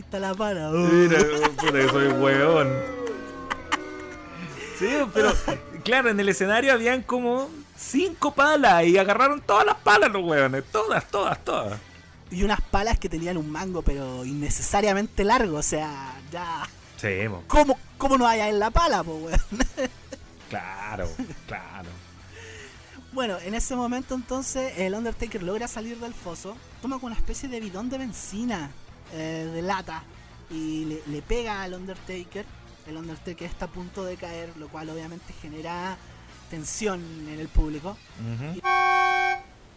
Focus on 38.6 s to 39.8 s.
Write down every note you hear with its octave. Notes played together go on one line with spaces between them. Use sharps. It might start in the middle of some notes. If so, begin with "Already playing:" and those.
F#4 G5 C#6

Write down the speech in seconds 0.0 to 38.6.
está la pala. Mira, puta, soy weón. Sí, pero claro, en el escenario habían como cinco palas y agarraron todas las palas los weones, todas, todas, todas. Y unas palas que tenían un mango, pero innecesariamente largo, o sea, ya. Sí, ¿Cómo, ¿Cómo no haya en la pala, po, weón? Claro, claro. Bueno, en ese momento entonces el Undertaker logra salir del foso, toma con una especie de bidón de benzina eh, de lata y le, pega al Undertaker. El Undertaker está a punto de caer, lo cual obviamente genera tensión en el público. Y